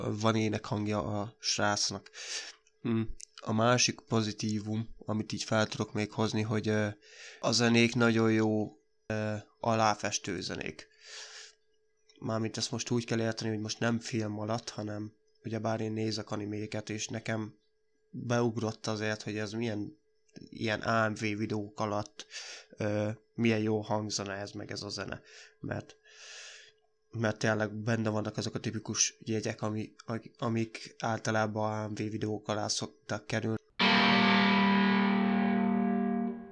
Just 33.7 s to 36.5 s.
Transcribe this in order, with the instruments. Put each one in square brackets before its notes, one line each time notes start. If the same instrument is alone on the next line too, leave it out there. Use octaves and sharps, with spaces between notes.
[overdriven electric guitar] G3 A#3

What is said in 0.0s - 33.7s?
van ének hangja a srácnak. Hm. A másik pozitívum, amit így fel tudok még hozni, hogy a zenék nagyon jó aláfestő zenék. Mármint ezt most úgy kell érteni, hogy most nem film alatt, hanem ugyebár én nézek animéket, és nekem beugrott azért, hogy ez milyen ilyen AMV videók alatt ö, milyen jó hangzana ez meg ez a zene. Mert, mert tényleg benne vannak azok a tipikus jegyek, ami, amik általában AMV videók alá szoktak kerülni.